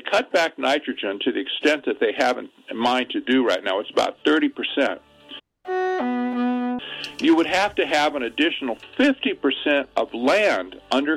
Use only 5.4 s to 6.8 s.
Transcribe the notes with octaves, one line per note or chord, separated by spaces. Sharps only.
F#4
B3
B3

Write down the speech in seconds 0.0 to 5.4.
cut back nitrogen to the extent that they have in mind to do right now, it's about 30 percent.